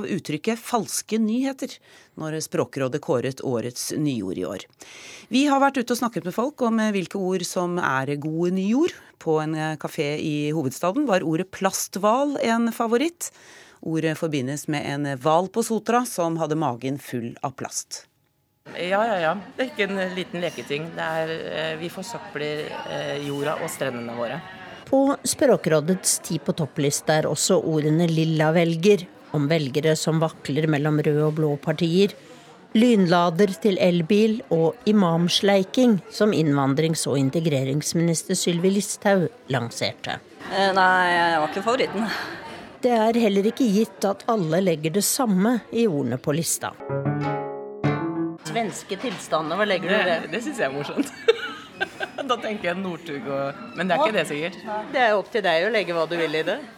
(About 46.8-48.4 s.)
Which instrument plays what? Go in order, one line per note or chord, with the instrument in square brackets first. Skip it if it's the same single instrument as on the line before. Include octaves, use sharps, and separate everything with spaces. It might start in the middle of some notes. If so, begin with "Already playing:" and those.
Already playing: [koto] G#3 C#4 F#4 A4
[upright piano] C#3
D3
[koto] G#3 C#4 F#4 A4
[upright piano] D3 [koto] F3 A3 D4
[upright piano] E3
E3